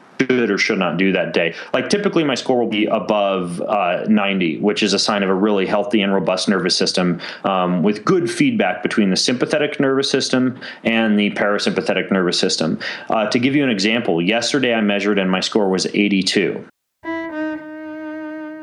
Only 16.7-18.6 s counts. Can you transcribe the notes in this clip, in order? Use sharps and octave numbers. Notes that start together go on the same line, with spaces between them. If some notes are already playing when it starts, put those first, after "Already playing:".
E4
D#4
D#4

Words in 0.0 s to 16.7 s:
should or should not do that day. Like typically, my score will be above uh, 90, which is a sign of a really healthy and robust nervous system um, with good feedback between the sympathetic nervous system and the parasympathetic nervous system. Uh, to give you an example, yesterday I measured and my score was 82.